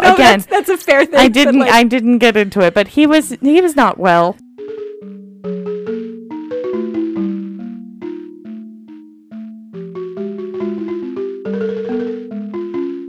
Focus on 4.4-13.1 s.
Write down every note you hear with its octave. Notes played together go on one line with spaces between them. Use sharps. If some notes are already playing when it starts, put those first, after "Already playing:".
Already playing: B3
D4 G#4
A4
G#4
G3
F#3 G#4
G#4
A#3 A4
D#4
B4
F#4
A3 F4
E4
G3 E4
A#3
D#4 F4
A3
D#4
A3
F3 G4
F#4
G#3 G4
F#4
F#4
G#3 F4
E4
F4
C4
G4
G3 A4
A#4
A4
A#4
A4
A#4
B3 A4
A#4
A4
G#3
F4
C#4 F4